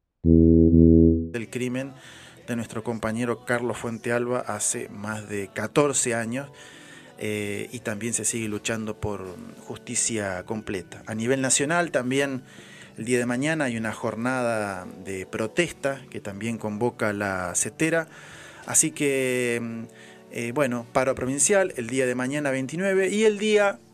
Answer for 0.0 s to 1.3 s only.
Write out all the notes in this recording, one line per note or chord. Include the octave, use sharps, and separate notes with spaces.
E2
E2